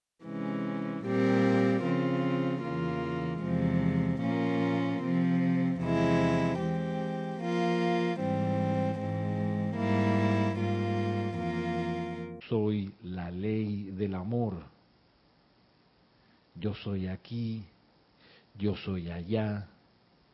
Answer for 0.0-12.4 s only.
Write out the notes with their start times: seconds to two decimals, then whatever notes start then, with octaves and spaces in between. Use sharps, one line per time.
0.25 C3 E3 G#3 C#4
1.04 A#2 G3 C4 G4 A#4
1.84 C#3 F3 C4 F4
2.63 E2 C#3 E3 A#3 F4
3.42 E2 C3 F3 G#3
4.22 A#2 F3 A#3 C#4 F4
5.01 C3 F3 C4
5.81 E2 C3 F3 G#3 E4
6.59 E3 G#3 C4 G4
7.39 F3 A#3 F4
8.18 G#2 E3 G3 C4
8.99 G#2 E3 G#3 C4
9.77 G#2 G3 A#3 E4
10.57 G#2 G3 A#3 F4
11.36 F2 E3 A#3 F4 A#4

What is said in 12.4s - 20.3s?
soy la ley del amor. Yo soy aquí, yo soy allá,